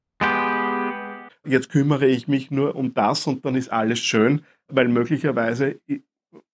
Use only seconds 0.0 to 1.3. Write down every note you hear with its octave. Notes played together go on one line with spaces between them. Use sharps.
G#3 B3 G4